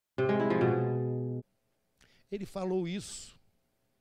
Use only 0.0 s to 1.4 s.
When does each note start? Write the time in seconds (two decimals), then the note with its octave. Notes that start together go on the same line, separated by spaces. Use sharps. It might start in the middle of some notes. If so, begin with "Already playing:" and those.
0.18 C3
0.29 G#3
0.40 E4
0.50 F3
0.61 B2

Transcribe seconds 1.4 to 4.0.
Ele falou isso